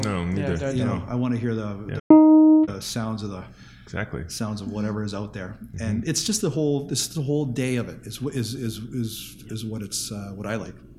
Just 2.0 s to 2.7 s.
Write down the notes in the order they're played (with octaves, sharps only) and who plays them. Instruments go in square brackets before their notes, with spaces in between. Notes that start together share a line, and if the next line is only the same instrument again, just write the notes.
[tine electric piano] D#4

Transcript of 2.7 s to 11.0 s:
the sounds of the Exactly. sounds of whatever is out there, and it's just the whole. This is the whole day of it. Is what is is is is what it's uh, what I like.